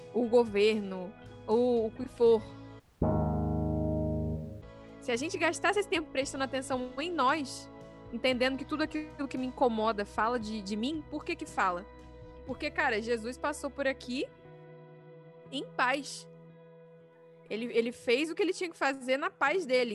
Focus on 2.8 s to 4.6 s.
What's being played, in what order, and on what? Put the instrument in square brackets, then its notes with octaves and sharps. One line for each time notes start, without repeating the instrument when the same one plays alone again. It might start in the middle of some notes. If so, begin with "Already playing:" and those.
[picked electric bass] D#2 G#2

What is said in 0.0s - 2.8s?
o governo, ou o que for,